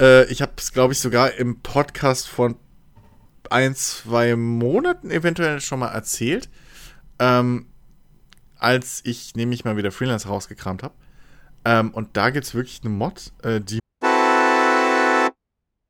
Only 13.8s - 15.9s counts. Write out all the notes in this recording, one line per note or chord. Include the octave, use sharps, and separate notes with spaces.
C4 E4 F#4 A4 B4 A5